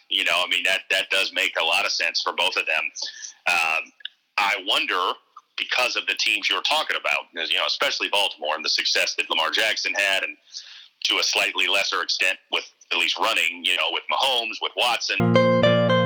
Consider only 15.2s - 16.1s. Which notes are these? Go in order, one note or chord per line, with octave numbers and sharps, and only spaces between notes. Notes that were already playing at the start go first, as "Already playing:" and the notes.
Already playing: A#2 F3 A#3
C5
A#2 F3 A#3 D5
C5